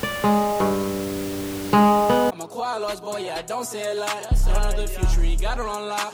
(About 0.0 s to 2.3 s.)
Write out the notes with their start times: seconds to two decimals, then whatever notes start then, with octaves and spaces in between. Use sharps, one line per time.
0.03 D5
0.24 G#3
0.60 G2
1.73 G#3
2.09 B3